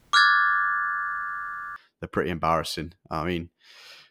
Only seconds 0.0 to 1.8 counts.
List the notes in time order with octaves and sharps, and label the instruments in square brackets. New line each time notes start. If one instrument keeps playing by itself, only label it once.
[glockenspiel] D6 F6 F#6 G#6 A6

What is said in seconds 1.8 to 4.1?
they're pretty embarrassing. I mean,